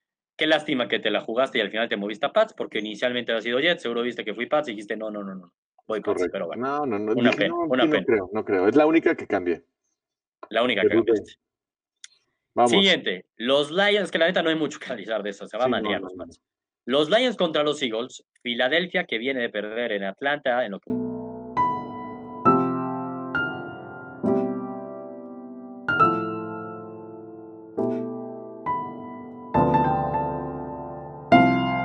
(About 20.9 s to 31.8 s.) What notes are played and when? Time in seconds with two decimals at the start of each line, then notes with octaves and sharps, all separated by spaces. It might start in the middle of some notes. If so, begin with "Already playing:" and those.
Already playing: B1 B2 A3
21.57 B5
22.45 C3 F3 C4 G4 E6
23.35 F6
24.23 B2 G3 C4 E4 G4
25.88 F6
26.00 A2 F3 A3 E6
27.77 B2 A3 E4 G4
28.66 B5
29.54 D2 C3 F3 B3 A5
29.74 A5
29.84 G5
30.14 A5
31.31 C2 C3 F3 F5